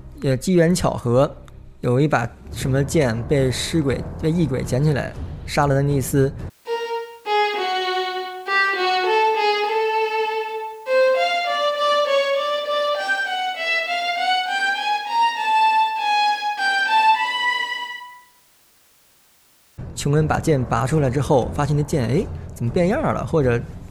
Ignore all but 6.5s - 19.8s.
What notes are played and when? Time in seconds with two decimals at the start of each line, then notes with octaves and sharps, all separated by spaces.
6.66 A#4
7.27 G#4
7.57 F#4
8.47 G4
8.76 F#4
9.06 A4
9.37 G#4
9.67 A4
10.87 C5
11.17 F5
11.47 D5
11.77 D5
12.07 C#5
12.37 D5
12.67 D5
12.97 G5
13.27 F#5
13.57 E5
13.88 F5
14.18 F#5
14.47 G5
14.77 G#5
15.07 A#5
15.37 A5
15.98 G#5
16.59 G5
16.88 A5
17.17 B5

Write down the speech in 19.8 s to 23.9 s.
琼恩把剑拔出来之后，发现那剑哎怎么变样了，或者、